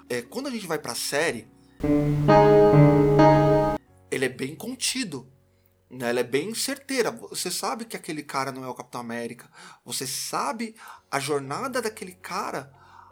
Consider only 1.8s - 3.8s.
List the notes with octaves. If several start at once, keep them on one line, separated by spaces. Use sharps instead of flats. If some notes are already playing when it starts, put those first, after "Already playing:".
D3
G#3 D#4 G#4
D3
G#3 D#4 G#4